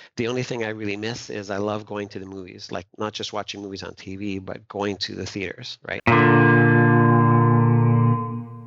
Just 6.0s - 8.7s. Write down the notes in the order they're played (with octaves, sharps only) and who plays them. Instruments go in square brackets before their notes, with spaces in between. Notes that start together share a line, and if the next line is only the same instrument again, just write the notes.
[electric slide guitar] A#2 D3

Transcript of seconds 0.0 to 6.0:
The only thing i really miss is i love going to the movies like not just watching movies on tv but going to the theaters right?